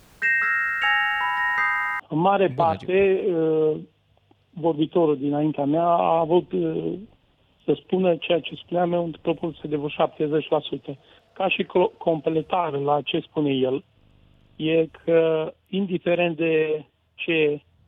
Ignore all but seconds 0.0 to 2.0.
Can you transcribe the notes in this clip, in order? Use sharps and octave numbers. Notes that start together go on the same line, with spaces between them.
G6 A#6 C7 E7
E6 F6 G#6 A#6 B6
G#5 E6 G#6 A#6 C#7 F7
B5
A#6
D#6 G6 B6 C7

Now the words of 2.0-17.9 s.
În mare Bună parte, uh, vorbitorul dinaintea mea a avut uh, să spună ceea ce spuneam eu în proporție de vreo 70%. Ca și clo- completare la ce spune el, e că indiferent de ce